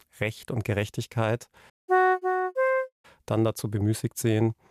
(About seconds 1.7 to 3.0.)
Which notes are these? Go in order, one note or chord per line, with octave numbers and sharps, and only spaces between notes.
F#4
F#4
C5